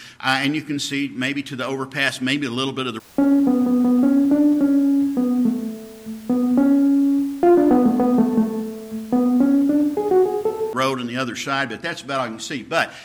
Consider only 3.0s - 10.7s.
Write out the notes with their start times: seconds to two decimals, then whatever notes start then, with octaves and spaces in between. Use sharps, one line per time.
3.18 C#4
3.47 B3
3.66 B3
3.84 B3
4.03 C#4
4.31 D4
4.61 C#4
5.17 B3
5.45 A3
6.30 B3
6.58 C#4
7.43 F4
7.57 D4
7.71 B3
7.86 A3
8.00 B3
8.18 A3
8.37 A3
9.13 B3
9.40 C#4
9.69 D4
9.97 G#4
10.11 F#4
10.26 G#4
10.45 A4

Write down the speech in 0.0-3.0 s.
uh, and you can see maybe to the overpass, maybe a little bit of the